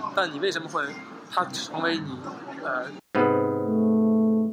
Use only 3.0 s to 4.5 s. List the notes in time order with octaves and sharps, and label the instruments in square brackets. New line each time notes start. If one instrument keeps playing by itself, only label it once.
[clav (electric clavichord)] G#2 C3 B3
[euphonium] A3